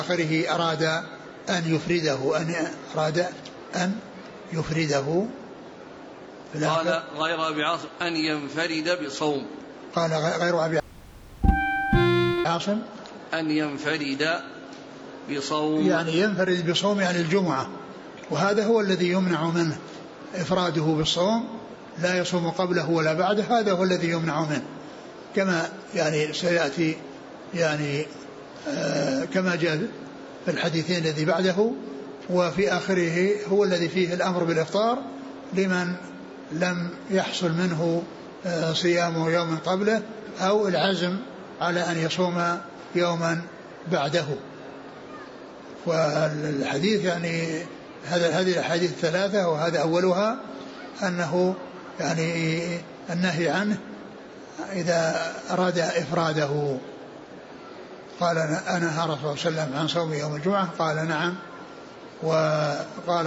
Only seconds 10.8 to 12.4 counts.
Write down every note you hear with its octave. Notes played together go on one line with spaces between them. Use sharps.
D4 D#4 G5
B2 F#3 F4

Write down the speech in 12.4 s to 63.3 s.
عاصم؟ أن ينفرد بصوم. يعني ينفرد بصوم يعني الجمعة. وهذا هو الذي يمنع منه إفراده بالصوم لا يصوم قبله ولا بعده هذا هو الذي يمنع منه. كما يعني سيأتي يعني آه كما جاء في الحديثين الذي بعده وفي آخره هو الذي فيه الأمر بالإفطار لمن لم يحصل منه آه صيام يوم قبله أو العزم على أن يصوم يوما بعده. والحديث يعني هذا هذه الأحاديث الثلاثة وهذا أولها أنه يعني النهي عنه إذا أراد إفراده. قال أنا رسول الله صلى الله عليه وسلم عن صوم يوم الجمعة. قال نعم. وقال